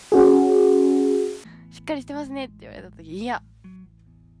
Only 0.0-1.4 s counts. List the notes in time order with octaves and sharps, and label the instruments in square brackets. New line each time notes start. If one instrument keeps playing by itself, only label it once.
[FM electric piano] C#4 F#4 G#4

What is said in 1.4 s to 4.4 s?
しっかりしてますねって言われた時いや。